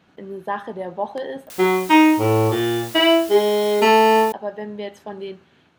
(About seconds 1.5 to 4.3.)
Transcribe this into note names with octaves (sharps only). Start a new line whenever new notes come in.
F#3
D#4
A2
A#2
E4
G#3
A3